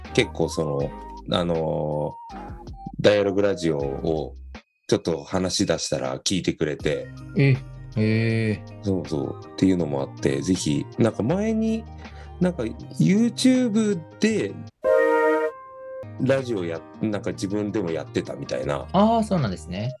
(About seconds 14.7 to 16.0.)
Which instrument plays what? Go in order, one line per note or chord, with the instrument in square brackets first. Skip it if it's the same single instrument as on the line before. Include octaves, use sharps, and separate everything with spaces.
[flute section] D#4 A#4 D#5 [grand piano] C5